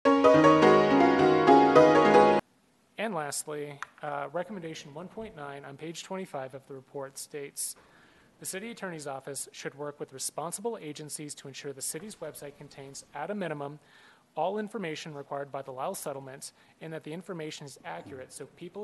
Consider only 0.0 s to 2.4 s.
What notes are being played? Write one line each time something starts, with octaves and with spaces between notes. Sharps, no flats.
C#4 A#4 C#5
B4 D#5
D#3
A#4 C#5
G#3 F#4 A#4
C#4
F4
D#3 F#4
C#4 F4 G#4
D#3 B4 D#5
A#4 C#5
G#3
G#4 B4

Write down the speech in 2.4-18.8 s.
And lastly, uh, recommendation 1.9 on page 25 of the report states the city attorney's office should work with responsible agencies to ensure the city's website contains, at a minimum, all information required by the Lyall settlement and that the information is accurate so people